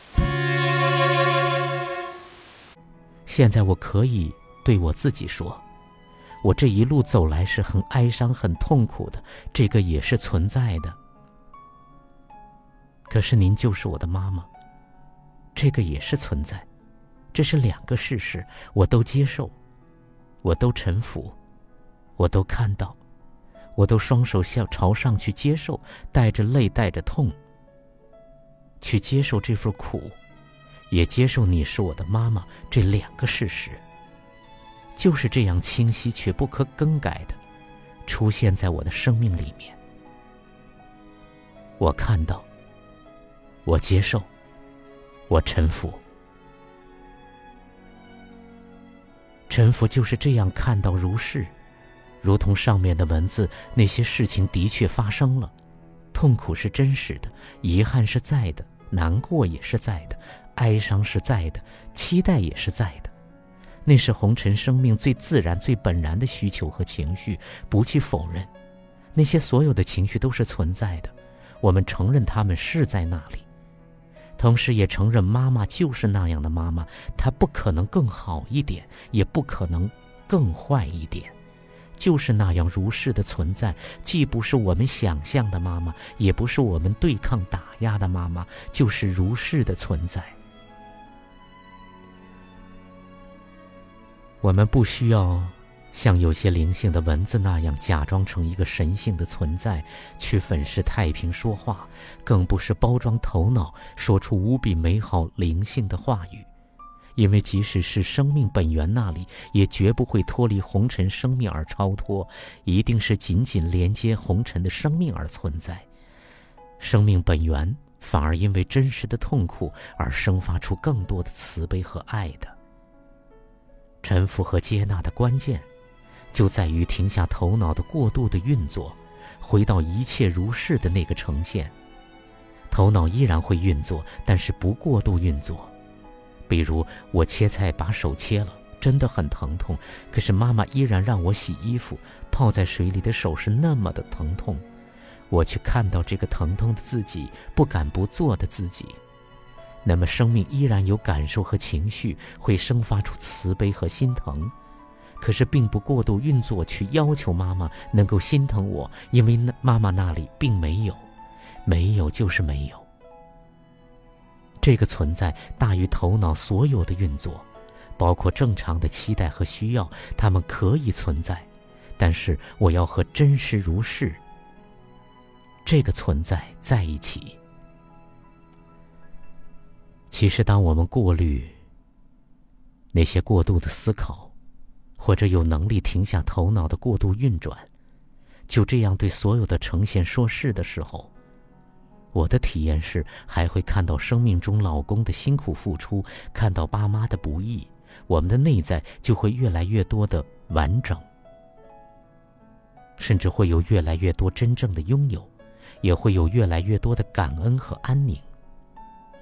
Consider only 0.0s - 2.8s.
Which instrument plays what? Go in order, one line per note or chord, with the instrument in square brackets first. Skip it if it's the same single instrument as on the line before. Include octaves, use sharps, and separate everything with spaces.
[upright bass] C#3 [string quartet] F4 F#4 C#5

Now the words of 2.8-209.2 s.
现在我可以对我自己说，我这一路走来是很哀伤、很痛苦的，这个也是存在的。可是您就是我的妈妈，这个也是存在，这是两个事实，我都接受，我都臣服，我都看到，我都双手向朝上去接受，带着泪，带着痛，去接受这份苦。也接受你是我的妈妈这两个事实，就是这样清晰却不可更改的，出现在我的生命里面。我看到，我接受，我臣服。臣服就是这样看到如是，如同上面的文字，那些事情的确发生了，痛苦是真实的，遗憾是在的，难过也是在的。哀伤是在的，期待也是在的，那是红尘生命最自然、最本然的需求和情绪，不去否认。那些所有的情绪都是存在的，我们承认他们是在那里，同时也承认妈妈就是那样的妈妈，她不可能更好一点，也不可能更坏一点。就是那样如是的存在，既不是我们想象的妈妈，也不是我们对抗打压的妈妈，就是如是的存在。我们不需要像有些灵性的文字那样假装成一个神性的存在去粉饰太平说话，更不是包装头脑说出无比美好灵性的话语，因为即使是生命本源那里，也绝不会脱离红尘生命而超脱，一定是紧紧连接红尘的生命而存在。生命本源反而因为真实的痛苦而生发出更多的慈悲和爱的。臣服和接纳的关键，就在于停下头脑的过度的运作，回到一切如是的那个呈现。头脑依然会运作，但是不过度运作。比如我切菜把手切了，真的很疼痛，可是妈妈依然让我洗衣服，泡在水里的手是那么的疼痛，我却看到这个疼痛的自己，不敢不做的自己。那么，生命依然有感受和情绪，会生发出慈悲和心疼，可是并不过度运作去要求妈妈能够心疼我，因为那妈妈那里并没有，没有就是没有。这个存在大于头脑所有的运作，包括正常的期待和需要，它们可以存在，但是我要和真实如是这个存在在一起。其实，当我们过滤那些过度的思考，或者有能力停下头脑的过度运转，就这样对所有的呈现说是的时候，我的体验是还会看到生命中老公的辛苦付出，看到爸妈的不易，我们的内在就会越来越多的完整，甚至会有越来越多真正的拥有，也会有越来越多的感恩和安宁。